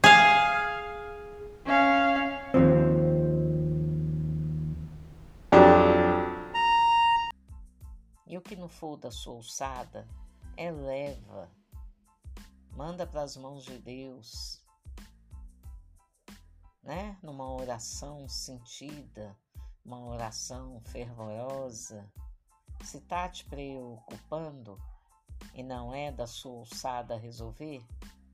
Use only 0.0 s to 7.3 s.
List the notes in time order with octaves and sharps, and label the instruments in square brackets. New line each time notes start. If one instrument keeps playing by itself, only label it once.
[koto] G#4 F5
[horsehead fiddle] C#4 F5
[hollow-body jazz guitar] D#2 G#2 F3 C4
[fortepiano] F2 F#3 D4 G4
[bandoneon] A#5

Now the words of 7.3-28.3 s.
E o que não for da sua alçada, eleva, manda para as mãos de Deus, né? Numa oração sentida, uma oração fervorosa. Se está te preocupando, e não é da sua alçada resolver,